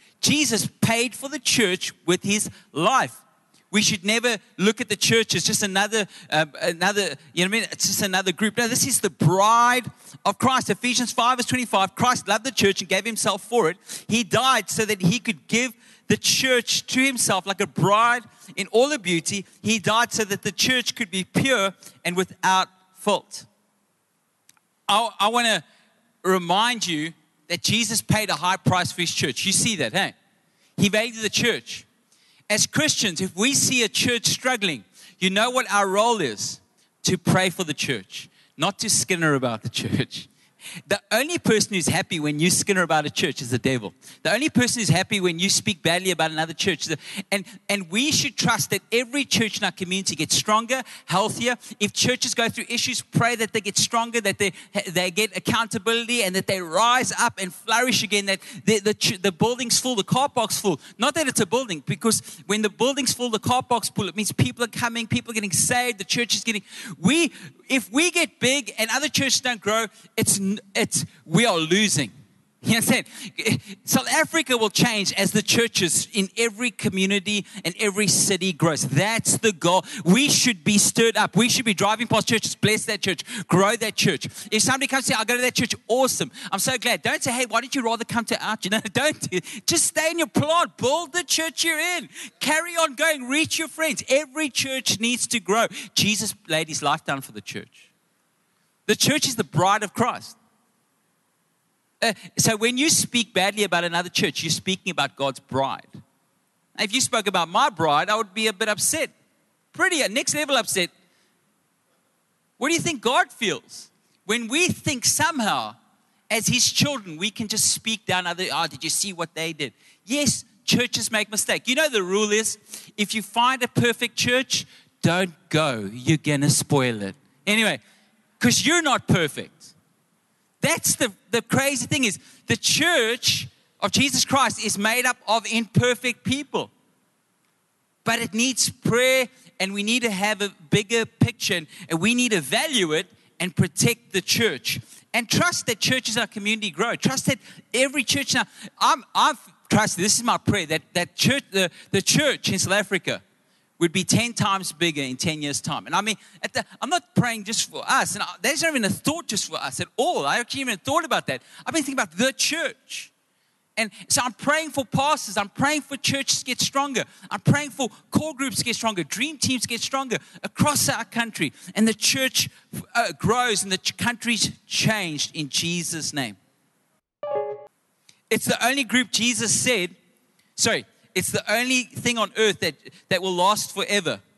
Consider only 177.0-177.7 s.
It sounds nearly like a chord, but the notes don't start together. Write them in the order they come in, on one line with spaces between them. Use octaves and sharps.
D5 G#5 C#5 G#4